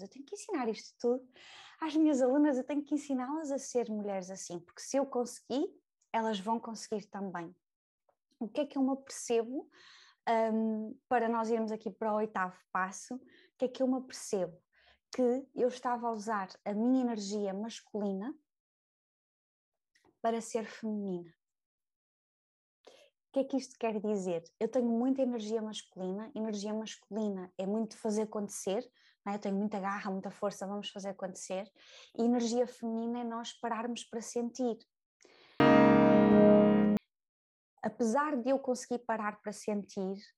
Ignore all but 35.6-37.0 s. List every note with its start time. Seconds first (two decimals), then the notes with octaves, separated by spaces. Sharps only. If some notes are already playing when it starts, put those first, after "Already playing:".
Already playing: C#2 C#3 A#3 D#4
35.70 G#3
35.93 F3
36.13 G#3
36.31 G#3
36.38 F3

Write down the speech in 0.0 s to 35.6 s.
Eu tenho que ensinar isto tudo às minhas alunas, eu tenho que ensiná-las a ser mulheres assim, porque se eu conseguir, elas vão conseguir também. O que é que eu me percebo? Um, para nós irmos aqui para o oitavo passo, o que é que eu me percebo? Que eu estava a usar a minha energia masculina para ser feminina. O que é que isto quer dizer? Eu tenho muita energia masculina, energia masculina é muito fazer acontecer, é? eu tenho muita garra, muita força, vamos fazer acontecer, e energia feminina é nós pararmos para sentir.